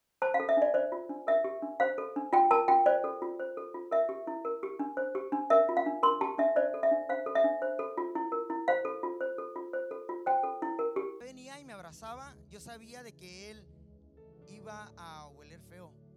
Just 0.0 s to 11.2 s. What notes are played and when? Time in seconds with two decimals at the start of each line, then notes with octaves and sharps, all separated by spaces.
0.22 C5 A5
0.34 F5
0.40 A4
0.49 E5
0.57 D4 D5
0.74 C5 D5
0.92 F4
1.09 D4
1.27 A#4 E5
1.44 G4
1.62 D4
1.80 C5 F5
1.98 A4
2.16 D4
2.33 F4 G5
2.51 A#4 A5
2.68 F4 G5
2.86 C5 D5
3.04 A4
3.22 F4
3.40 C5
3.57 A4
3.74 F4
3.91 A#4 E5
4.09 G4
4.27 E4
4.45 A#4
4.63 G4
4.79 D4
4.97 C5
5.15 G4
5.32 D4
5.50 A#4 E5
5.69 F4
5.77 F5
5.86 D4
6.03 A#4 C6
6.21 G4 A5
6.38 D4 E5
6.56 C5 D5
6.74 A4
6.83 E5
6.91 D4
7.09 C5 F5
7.26 A4
7.35 E5
7.44 D4
7.62 C5
7.79 A4
7.98 F4
8.15 E4
8.32 A#4
8.50 E4
8.68 C5 F5
8.85 A4
9.03 F4
9.21 C5
9.38 A4
9.56 F4
9.73 C5
9.91 A4
10.09 F4
10.26 C5 G5
10.43 A4
10.62 E4
10.79 A#4
10.96 G4